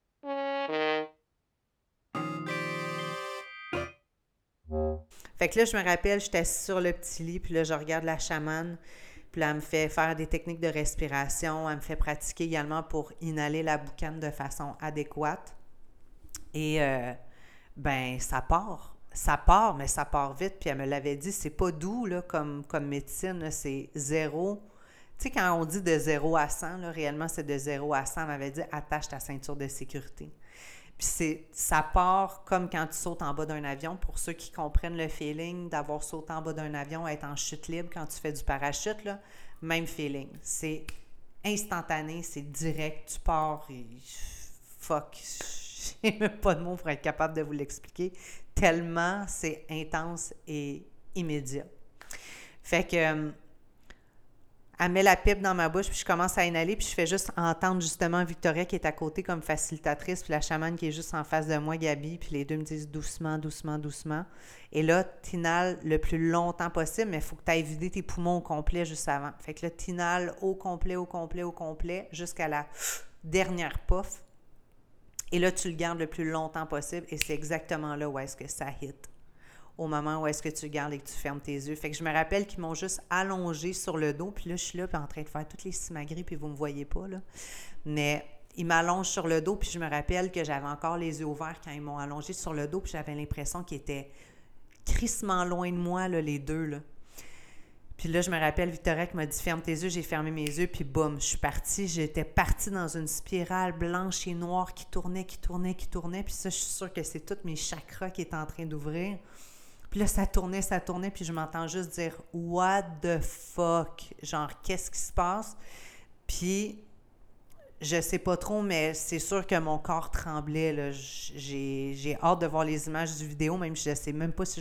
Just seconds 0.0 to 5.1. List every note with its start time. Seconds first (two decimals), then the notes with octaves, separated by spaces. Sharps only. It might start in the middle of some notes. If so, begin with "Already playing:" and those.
0.25 C#4
0.69 D#3
2.15 A#2 D#3 F3 C#4 D#6 C7
2.46 G4 C5 D5 G6 B6 D7
2.98 C7 G7
3.73 E2 C3 F4 C5 D5 D#7
4.67 D#2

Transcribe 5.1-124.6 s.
Fait que là, je me rappelle, j'étais assise sur le petit lit, puis là, je regarde la chamane. Puis elle me fait faire des techniques de respiration. Elle me fait pratiquer également pour inhaler la boucane de façon adéquate. Et euh, ben, ça part. Ça part, mais ça part vite. Puis elle me l'avait dit, c'est pas doux là, comme, comme médecine, c'est zéro. Tu sais, quand on dit de zéro à 100, là, réellement, c'est de zéro à 100. Elle m'avait dit, attache ta ceinture de sécurité. Puis ça part comme quand tu sautes en bas d'un avion. Pour ceux qui comprennent le feeling d'avoir sauté en bas d'un avion, être en chute libre quand tu fais du parachute, là, même feeling. C'est instantané, c'est direct, tu pars et fuck. J'ai même pas de mots pour être capable de vous l'expliquer. Tellement c'est intense et immédiat. Fait que euh, elle met la pipe dans ma bouche, puis je commence à inhaler, puis je fais juste entendre justement Victoria qui est à côté comme facilitatrice, puis la chamane qui est juste en face de moi, Gabi, puis les deux me disent doucement, doucement, doucement. Et là, t'inhales le plus longtemps possible, mais il faut que tu ailles vider tes poumons au complet juste avant. Fait que là, t'inhales au complet, au complet, au complet, jusqu'à la dernière puff. Et là, tu le gardes le plus longtemps possible, et c'est exactement là où est-ce que ça hit au moment où est-ce que tu gardes et que tu fermes tes yeux. Fait que je me rappelle qu'ils m'ont juste allongé sur le dos, puis là, je suis là, puis en train de faire toutes les simagrées, puis vous me voyez pas, là. Mais ils m'allongent sur le dos, puis je me rappelle que j'avais encore les yeux ouverts quand ils m'ont allongé sur le dos, puis j'avais l'impression qu'ils étaient crissement loin de moi, là, les deux, là. Puis là, je me rappelle, Victoria m'a dit Ferme tes yeux, j'ai fermé mes yeux, puis boum, je suis partie. J'étais partie dans une spirale blanche et noire qui tournait, qui tournait, qui tournait. Puis ça, je suis sûre que c'est tous mes chakras qui étaient en train d'ouvrir. Puis là, ça tournait, ça tournait, puis je m'entends juste dire What the fuck? Genre, qu'est-ce qui se passe? Puis, je sais pas trop, mais c'est sûr que mon corps tremblait. J'ai hâte de voir les images du vidéo, même si je sais même pas si